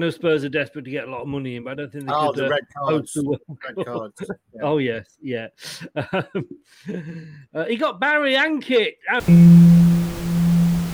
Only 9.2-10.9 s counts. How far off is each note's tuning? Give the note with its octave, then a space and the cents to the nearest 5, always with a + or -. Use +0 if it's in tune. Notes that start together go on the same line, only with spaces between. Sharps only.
F3 -40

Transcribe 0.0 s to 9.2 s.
know Spurs are desperate to get a lot of money in, but I don't think they Oh, could. the uh, red host cards. the World Red Cup. cards. Yeah. Oh yes, yeah. Um, uh, he got Barry Ankit. I